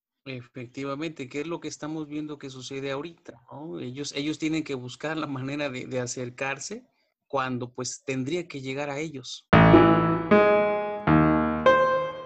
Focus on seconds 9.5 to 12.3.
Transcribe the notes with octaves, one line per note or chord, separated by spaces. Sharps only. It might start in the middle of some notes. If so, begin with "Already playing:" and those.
A1
E3
G#3
D#2
C5